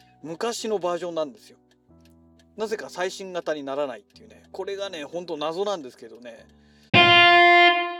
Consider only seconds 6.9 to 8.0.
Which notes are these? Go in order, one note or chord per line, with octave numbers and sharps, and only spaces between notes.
F4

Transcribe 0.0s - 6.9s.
昔のバージョンなんですよ。なぜか最新型にならないっていうね。これがねほんと謎なんですけどね。